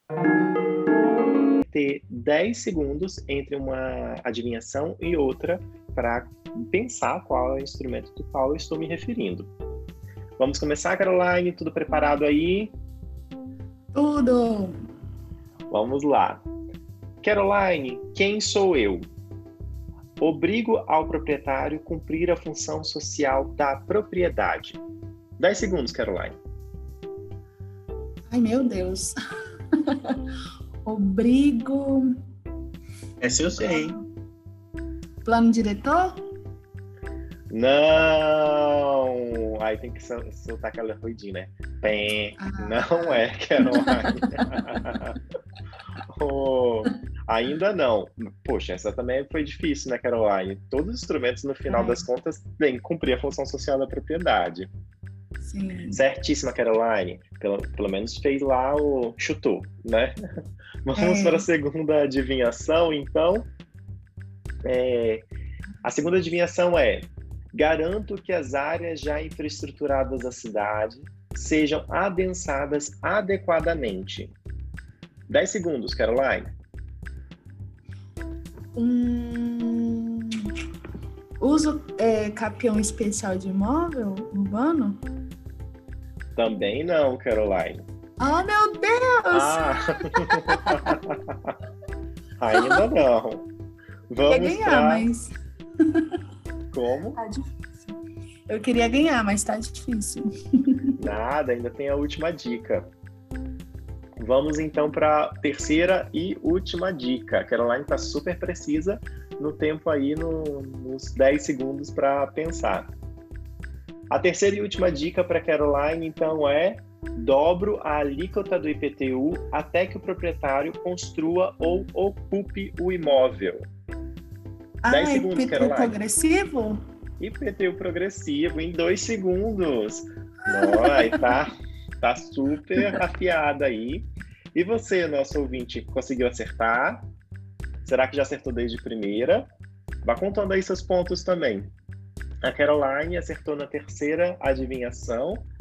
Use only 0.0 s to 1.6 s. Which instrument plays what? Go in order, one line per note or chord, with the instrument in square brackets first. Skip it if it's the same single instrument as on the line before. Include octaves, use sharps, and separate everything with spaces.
[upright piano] D#3
F3
[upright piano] F#3 [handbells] D#4
[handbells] A#4
[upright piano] A3 [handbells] D#4
[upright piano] A#3
[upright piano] C#4 [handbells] A#4
[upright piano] C#4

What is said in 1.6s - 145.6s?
ter 10 segundos entre uma adivinhação e outra para pensar qual é o instrumento do qual eu estou me referindo. Vamos começar, Caroline? Tudo preparado aí? Tudo! Vamos lá. Caroline, quem sou eu? Obrigo ao proprietário cumprir a função social da propriedade. 10 segundos, Caroline. Ai, meu Deus. Obrigo. Essa eu sei. Plano diretor? Não! Aí tem que soltar aquela ruidinha, né? Pem. Ah. Não é, Caroline. oh. Ainda não. Poxa, essa também foi difícil, né, Caroline? Todos os instrumentos, no final é. das contas, têm que cumprir a função social da propriedade. Sim. Certíssima, Caroline. Pelo, pelo menos fez lá o. chutou, né? Vamos é. para a segunda adivinhação, então. É... A segunda adivinhação é: Garanto que as áreas já infraestruturadas da cidade sejam adensadas adequadamente. 10 segundos, Caroline. Hum, uso é, capião especial de imóvel urbano? Também não, Caroline. Oh, meu Deus! Ah. Ainda não. Vamos Quer ganhar, pra... mas Como? tá difícil. Eu queria ganhar, mas tá difícil. Nada, ainda tem a última dica. Vamos então para a terceira e última dica. A Caroline está super precisa no tempo aí, no, nos 10 segundos para pensar. A terceira e última dica para Caroline, então, é dobro a alíquota do IPTU até que o proprietário construa ou ocupe o imóvel. Ah, 10 segundos, IPTU Caroline. progressivo? IPTU progressivo em dois segundos. Ai, tá, tá super afiada aí. E você, nosso ouvinte, conseguiu acertar? Será que já acertou desde primeira? Vá contando aí seus pontos também. A Caroline acertou na terceira adivinhação